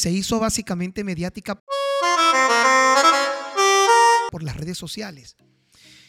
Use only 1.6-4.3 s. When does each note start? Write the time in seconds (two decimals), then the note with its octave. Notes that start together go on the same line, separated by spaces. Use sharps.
1.70 C#5
2.02 F4
2.17 E4
2.33 C4
2.48 A#3
2.64 C4
2.95 C#4
3.03 E4
3.12 C#4
3.57 G4
3.88 A#4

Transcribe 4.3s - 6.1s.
por las redes sociales.